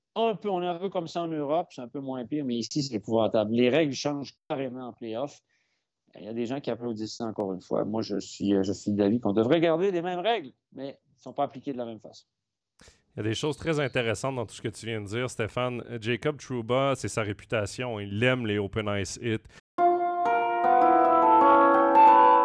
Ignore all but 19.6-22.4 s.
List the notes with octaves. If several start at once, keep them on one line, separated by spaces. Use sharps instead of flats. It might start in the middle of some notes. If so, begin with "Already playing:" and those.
F4
A#4
B3
E4
E5
A4
C#4
G5
A5
B4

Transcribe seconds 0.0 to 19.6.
Un peu, on est un peu comme ça en Europe, c'est un peu moins pire, mais ici, c'est épouvantable. Les règles changent carrément en playoff. Il y a des gens qui applaudissent ça encore une fois. Moi, je suis, je suis d'avis qu'on devrait garder les mêmes règles, mais ne sont pas appliquées de la même façon. Il y a des choses très intéressantes dans tout ce que tu viens de dire, Stéphane. Jacob Trouba, c'est sa réputation. Il aime les open ice hits,